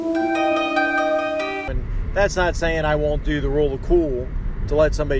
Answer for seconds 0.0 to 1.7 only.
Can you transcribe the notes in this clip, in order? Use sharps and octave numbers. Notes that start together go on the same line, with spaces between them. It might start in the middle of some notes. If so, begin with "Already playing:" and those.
Already playing: D#4 E4
G5
E4
D#5
D4
D#5
G5
D#5
D#5
G4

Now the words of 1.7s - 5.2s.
And that's not saying I won't do the rule of cool to let somebody